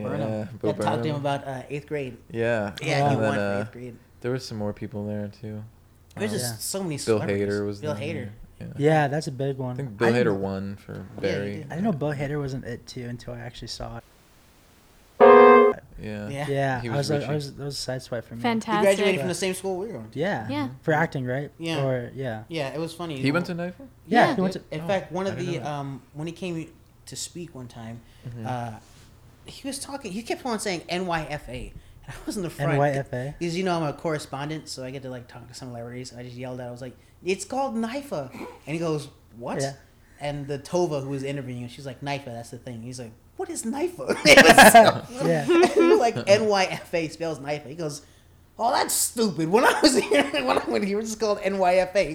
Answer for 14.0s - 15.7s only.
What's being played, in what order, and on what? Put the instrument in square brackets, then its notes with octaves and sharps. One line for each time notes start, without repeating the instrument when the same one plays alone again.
[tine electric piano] A#3 B3 [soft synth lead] G#4 [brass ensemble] C5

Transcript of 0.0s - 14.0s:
Yeah, Burnham. Bo yeah, talked to him Burnham. about uh, eighth grade. Yeah. Yeah, he And won then, for uh, eighth grade. there was some more people there too. There's Um, just Yeah. so many. Bill celebrities. Hader was Bill there. Hader. Yeah. Yeah, that's a big one. I think Bill I Hader won for Barry. did. I didn't know Bill Hader wasn't it too until I actually saw